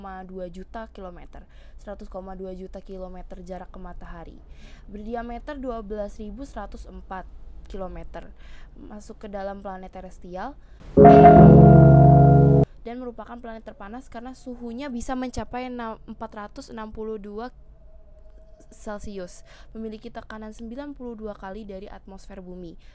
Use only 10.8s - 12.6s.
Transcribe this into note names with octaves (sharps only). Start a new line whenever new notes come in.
C#2 C#3 E3 C#5
F5
E5
F5
C#2 C#3 E3